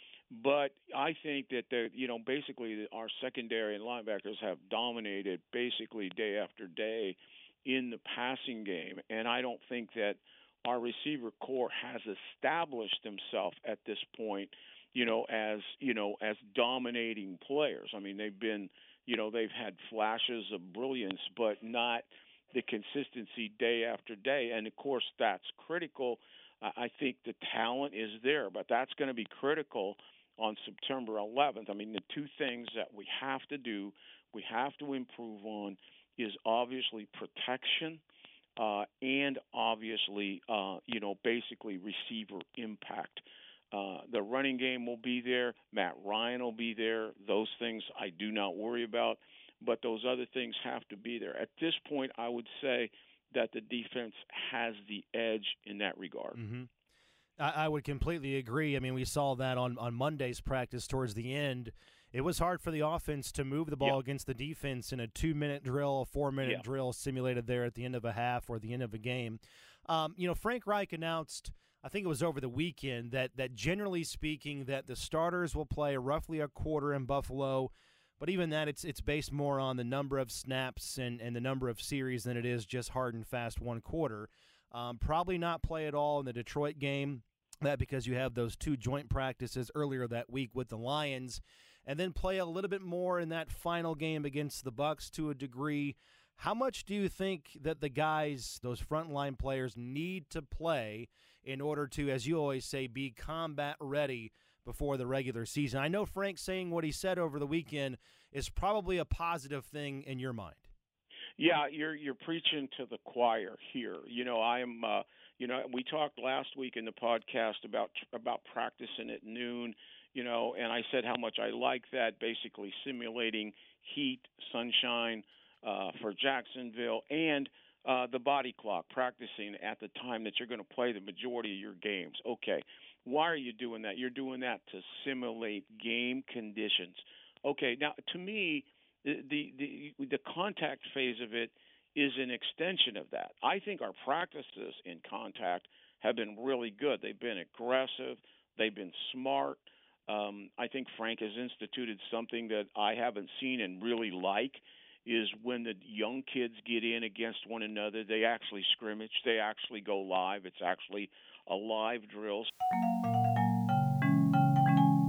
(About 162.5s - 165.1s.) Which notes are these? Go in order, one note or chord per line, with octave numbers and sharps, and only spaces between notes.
F#5
F#3 A#3
F5
A#2 F5
F#5
F5
F#3 A#3 G#5
C#3 G5
E3 G#3 C#4
C#3 G5
G5
E3 G#3 C#4
G#5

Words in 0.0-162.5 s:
But I think that the you know basically our secondary and linebackers have dominated basically day after day in the passing game, and I don't think that our receiver corps has established himself at this point, you know, as you know as dominating players. I mean, they've been you know they've had flashes of brilliance, but not the consistency day after day. And of course, that's critical. I think the talent is there, but that's going to be critical on September 11th. I mean, the two things that we have to do, we have to improve on, is obviously protection. uh, and obviously, uh, you know, basically receiver impact. Uh, the running game will be there. Matt Ryan will be there. Those things I do not worry about, but those other things have to be there. At this point, I would say that the defense has the edge in that regard. Mm-hmm. I, I would completely agree. I mean, we saw that on, on Monday's practice towards the end. It was hard for the offense to move the ball against the defense in a two minute drill, a four minute drill simulated there at the end of a half or the end of a game. Um, you know, Frank Reich announced. I think it was over the weekend that that generally speaking that the starters will play roughly a quarter in Buffalo, but even that it's it's based more on the number of snaps and, and the number of series than it is just hard and fast one quarter. Um, probably not play at all in the Detroit game. That because you have those two joint practices earlier that week with the Lions, and then play a little bit more in that final game against the Bucs to a degree. How much do you think that the guys, those frontline players, need to play in order to, as you always say, be combat ready before the regular season? I know Frank saying what he said over the weekend is probably a positive thing in your mind. Yeah, you're you're preaching to the choir here. You know, I'm uh you know, we talked last week in the podcast about about practicing at noon, you know, and I said how much I like that basically simulating heat, sunshine uh for Jacksonville and uh the body clock practicing at the time that you're going to play the majority of your games. Okay. Why are you doing that? You're doing that to simulate game conditions. Okay, now to me, the the the contact phase of it is an extension of that. I think our practices in contact have been really good. They've been aggressive. They've been smart. Um, I think Frank has instituted something that I haven't seen and really like is when the young kids get in against one another, they actually scrimmage, they actually go live. It's actually a live drill.